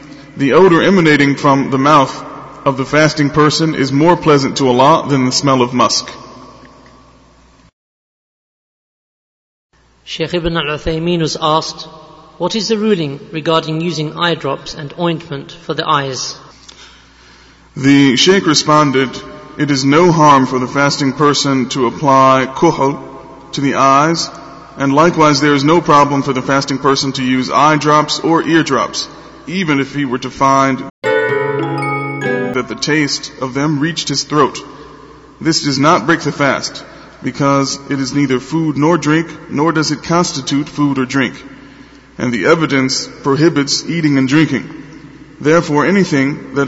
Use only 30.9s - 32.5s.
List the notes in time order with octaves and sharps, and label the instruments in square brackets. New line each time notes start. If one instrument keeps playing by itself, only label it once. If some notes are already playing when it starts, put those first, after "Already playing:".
[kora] D4 A4 B4 [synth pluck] C5 A#6
[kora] C#3
[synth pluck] E4 G#5
D#6 C#7
[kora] G3 B3 [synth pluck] G4 G#6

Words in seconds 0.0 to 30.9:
The odor emanating from the mouth of the fasting person is more pleasant to Allah than the smell of musk. Sheikh Ibn al-Uthaymeen was asked, what is the ruling regarding using eye drops and ointment for the eyes? The Sheikh responded, it is no harm for the fasting person to apply kuhl to the eyes and likewise, there is no problem for the fasting person to use eye drops or ear drops, even if he were to find